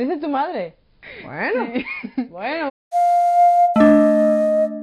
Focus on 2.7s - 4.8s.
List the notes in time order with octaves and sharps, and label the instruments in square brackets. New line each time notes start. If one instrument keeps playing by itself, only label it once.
[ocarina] F5
[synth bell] A3 D4 [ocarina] D#5